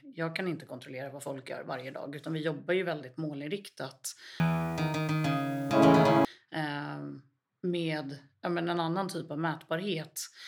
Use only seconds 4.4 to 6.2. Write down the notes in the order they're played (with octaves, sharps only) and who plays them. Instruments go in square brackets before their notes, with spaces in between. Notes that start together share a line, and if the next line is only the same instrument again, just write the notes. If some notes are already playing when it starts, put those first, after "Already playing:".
Already playing: [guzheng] E2 E3
D#3
D#3
D#3
C#3
[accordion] A2 G#3 C#4 E4 [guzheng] C#3
[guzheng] E2 E3
D#3
C#3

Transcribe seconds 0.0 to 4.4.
Jag kan inte kontrollera vad folk gör varje dag utan vi jobbar ju väldigt målinriktat